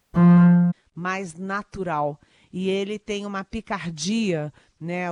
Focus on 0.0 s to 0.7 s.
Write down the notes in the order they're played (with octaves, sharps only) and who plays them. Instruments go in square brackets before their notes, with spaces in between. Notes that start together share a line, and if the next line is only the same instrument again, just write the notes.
[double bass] F3